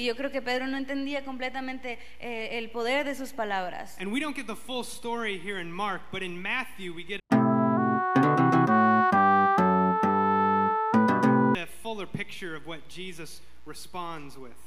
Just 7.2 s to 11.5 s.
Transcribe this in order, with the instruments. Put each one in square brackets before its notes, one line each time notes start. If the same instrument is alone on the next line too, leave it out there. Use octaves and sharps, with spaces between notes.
[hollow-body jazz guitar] A2 C3 [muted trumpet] E4
[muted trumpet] F#4
[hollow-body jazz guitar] C3
B2 D3
C3 E3
C3 E3
[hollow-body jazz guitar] A2 [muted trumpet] F#4
[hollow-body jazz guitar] G2 [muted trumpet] G4
[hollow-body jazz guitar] F#2 [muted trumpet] A4
[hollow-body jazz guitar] G2
[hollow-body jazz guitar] A2 [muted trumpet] B4
[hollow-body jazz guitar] G2 B2
A2 C3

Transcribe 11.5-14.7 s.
a fuller picture of what Jesus responds with.